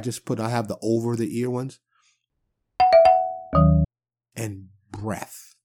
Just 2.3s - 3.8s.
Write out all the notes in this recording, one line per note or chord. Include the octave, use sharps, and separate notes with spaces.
F#5
E5
F#5
D#2 D#3 F#3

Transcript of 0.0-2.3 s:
just put, I have the over the ear ones